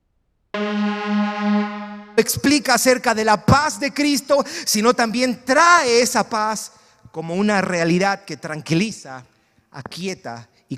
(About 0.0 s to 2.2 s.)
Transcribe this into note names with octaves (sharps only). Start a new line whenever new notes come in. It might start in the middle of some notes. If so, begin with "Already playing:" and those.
G#3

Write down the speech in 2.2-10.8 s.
explica acerca de la paz de Cristo, sino también trae esa paz como una realidad que tranquiliza, aquieta y